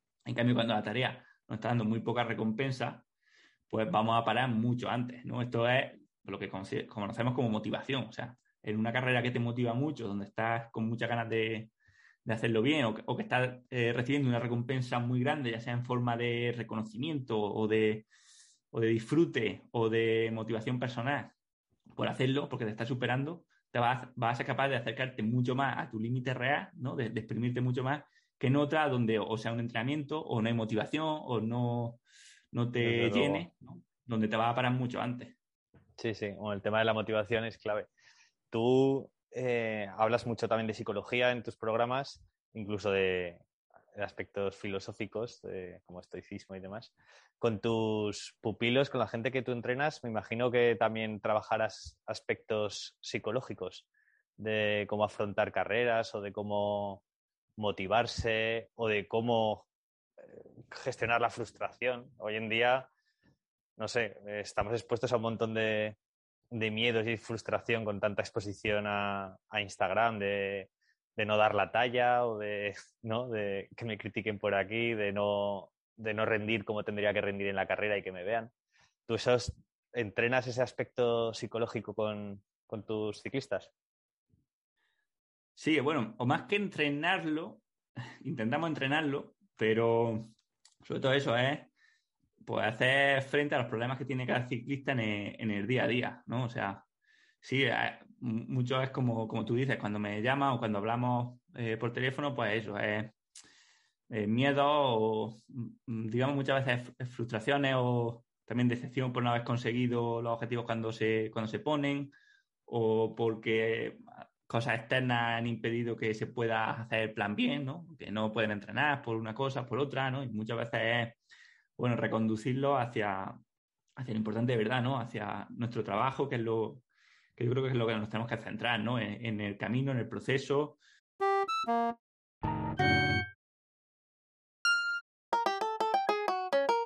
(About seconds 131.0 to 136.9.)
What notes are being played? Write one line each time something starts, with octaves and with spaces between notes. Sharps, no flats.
G4
E6
A#3
F1 A2 D#3 A5 A#5
F#2 A2 C#3 D4 F#4 G6 C#7
F6
A#4
G4
A4
A4
G5
G#4
F#4
C#4
A#4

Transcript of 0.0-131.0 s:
En cambio, cuando la tarea nos está dando muy poca recompensa, pues vamos a parar mucho antes, ¿no? Esto es lo que conocemos como motivación, o sea, en una carrera que te motiva mucho, donde estás con muchas ganas de, hacerlo bien o, que estás eh, recibiendo una recompensa muy grande, ya sea en forma de reconocimiento o de, o de disfrute o de motivación personal por hacerlo, porque te estás superando, te vas, vas a ser capaz de acercarte mucho más a tu límite real, ¿no? De, de, exprimirte mucho más que en otra donde o sea un entrenamiento o no hay motivación o no, no te llene, donde te vas a parar mucho antes. Sí, sí, bueno, el tema de la motivación es clave. Tú eh, hablas mucho también de psicología en tus programas, incluso de, aspectos filosóficos, como estoicismo y demás. Con tus pupilos, con la gente que tú entrenas, me imagino que también trabajarás aspectos psicológicos de cómo afrontar carreras o de cómo motivarse o de cómo gestionar la frustración. Hoy en día, no sé, estamos expuestos a un montón de, miedos y frustración con tanta exposición a, Instagram, de, no dar la talla o de, ¿no? de que me critiquen por aquí, de no, de no rendir como tendría que rendir en la carrera y que me vean. ¿Tú entrenas ese aspecto psicológico con, con tus ciclistas? Sí, bueno, o más que entrenarlo, intentamos entrenarlo, pero sobre todo eso es pues hacer frente a los problemas que tiene cada ciclista en el, día a día, ¿no? O sea, sí, eh, mucho es como, como tú dices, cuando me llaman o cuando hablamos eh, por teléfono, pues eso, es miedo o, mm, digamos, muchas veces frustraciones o también decepción por no haber conseguido los objetivos cuando se, cuando se ponen o porque cosas externas han impedido que se pueda hacer el plan bien, ¿no? Que no pueden entrenar por una cosa, por otra, ¿no? Y muchas veces es, bueno, reconducirlo hacia, hacia lo importante de verdad, ¿no? Hacia nuestro trabajo, que es lo que yo creo que es lo que nos tenemos que centrar, ¿no? En, el camino, en el proceso,